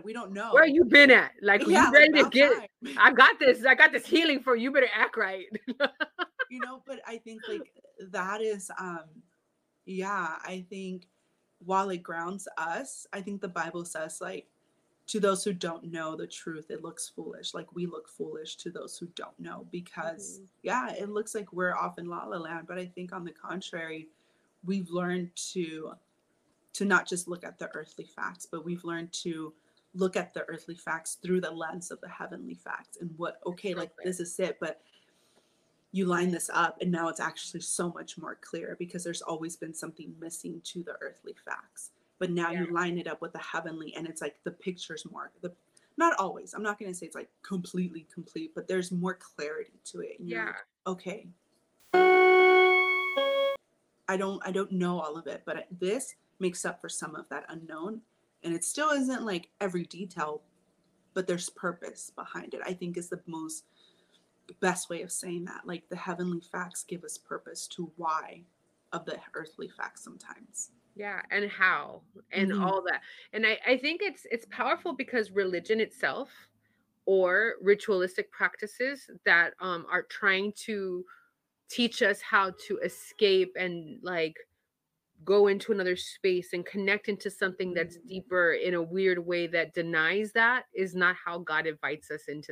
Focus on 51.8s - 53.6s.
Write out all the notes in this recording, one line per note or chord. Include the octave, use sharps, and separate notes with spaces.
F#4 C#6
C#5